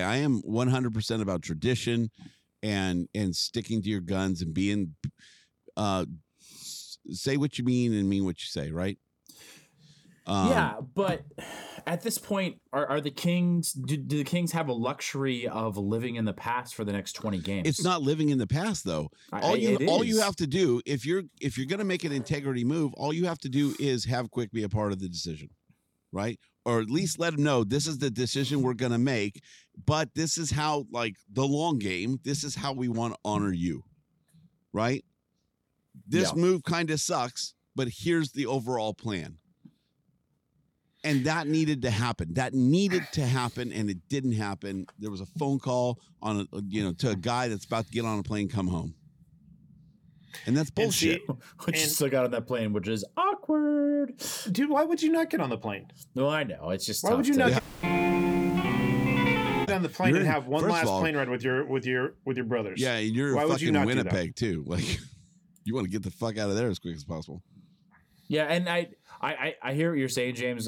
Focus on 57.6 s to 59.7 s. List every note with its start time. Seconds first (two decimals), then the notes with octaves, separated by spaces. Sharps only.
57.83 F#2 D3 F3 F4
58.57 F#4
58.64 C#2 B2 G4
59.06 C5
59.17 B4
59.26 A#4
59.36 A4
59.46 C3 F3 G#4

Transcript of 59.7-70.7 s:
get on the plane and have one last all- plane ride with your with your with your brothers? yeah, and you're Why would you fucking not? Winnipeg too. Like you want to get the fuck out of there as quick as possible. Yeah, and I, I, I- I hear what you're saying, James.